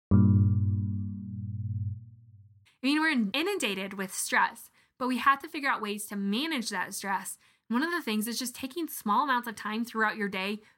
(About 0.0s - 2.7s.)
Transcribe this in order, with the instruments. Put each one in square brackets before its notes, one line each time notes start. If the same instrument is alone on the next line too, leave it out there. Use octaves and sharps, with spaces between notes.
[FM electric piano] G2 A#2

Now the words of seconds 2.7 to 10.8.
mean, we're inundated with stress, but we have to figure out ways to manage that stress. One of the things is just taking small amounts of time throughout your day